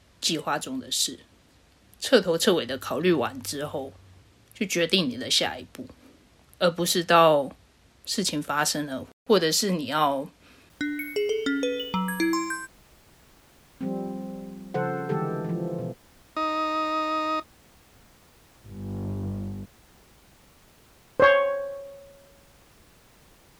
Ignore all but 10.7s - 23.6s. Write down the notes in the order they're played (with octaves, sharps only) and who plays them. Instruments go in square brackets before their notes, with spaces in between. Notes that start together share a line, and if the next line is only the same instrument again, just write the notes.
[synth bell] D4
C#7
G#4
A4
C#4
B4
F#7
F#3
G#6
E4
C6
G6
[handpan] F3 G3 C4
C#3 F3 A4 C5 F#5
D3 E3 G#3 G4 A4
E3 F3
B2
[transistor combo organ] D#4
[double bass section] G1
[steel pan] C5 C#5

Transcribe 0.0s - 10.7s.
计划中的事，彻头彻尾的考虑完之后。去决定你的下一步，而不是到事情发生了，或者是你要